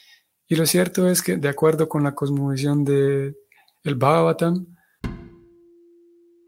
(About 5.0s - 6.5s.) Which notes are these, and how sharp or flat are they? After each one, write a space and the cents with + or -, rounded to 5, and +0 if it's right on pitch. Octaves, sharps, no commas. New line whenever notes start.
F4 -30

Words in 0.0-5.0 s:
Y lo cierto es que, de acuerdo con la cosmovisión de el Bhagavatam,